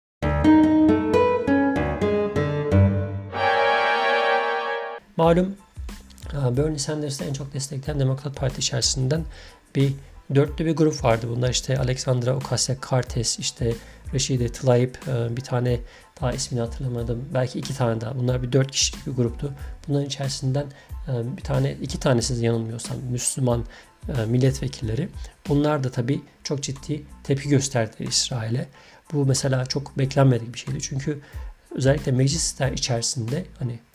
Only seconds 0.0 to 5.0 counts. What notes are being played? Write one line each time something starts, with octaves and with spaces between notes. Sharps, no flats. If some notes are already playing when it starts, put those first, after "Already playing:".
D2
D#4
D#4
A3
B4
C#4
D2
G#3
D3
G2
A#4 C#5 D5 E5 G5 G#5